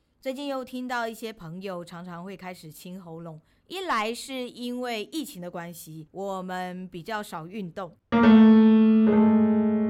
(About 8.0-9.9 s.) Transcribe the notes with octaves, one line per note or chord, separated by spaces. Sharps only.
A#3
A3
G#3
A3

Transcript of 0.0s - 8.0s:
最近又听到一些朋友常常会开始清喉咙，一来是因为疫情的关系，我们比较少运动。